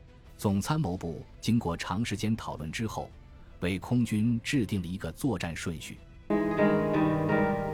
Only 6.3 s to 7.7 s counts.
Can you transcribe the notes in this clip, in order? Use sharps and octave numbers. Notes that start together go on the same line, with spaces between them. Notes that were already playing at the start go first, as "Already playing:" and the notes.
Already playing: G#2 E3 G#3
G#4
G2 D#3 G#3 A#4
G2 D#3 G3
G#2 D#3 G3 A#4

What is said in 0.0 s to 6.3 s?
总参谋部经过长时间讨论之后，为空军制定了一个作战顺序。